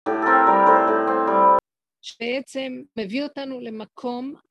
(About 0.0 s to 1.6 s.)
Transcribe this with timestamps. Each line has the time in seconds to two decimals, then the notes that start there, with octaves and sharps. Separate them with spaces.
0.06 A2 G4
0.22 C4 A4 A#4
0.47 G3 A#4
0.66 A2 C5
0.87 A2
1.07 C4
1.27 G3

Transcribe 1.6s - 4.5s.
שבעצם מביא אותנו למקום